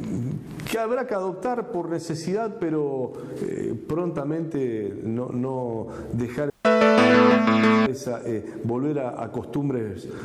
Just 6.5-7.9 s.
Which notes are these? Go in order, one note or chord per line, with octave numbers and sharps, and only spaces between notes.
A3 B4 E5
A3 A4 D5
A2 B3
B3
A3
A3
A2
A3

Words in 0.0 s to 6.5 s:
que habrá que adoptar por necesidad, pero eh, prontamente no, dejar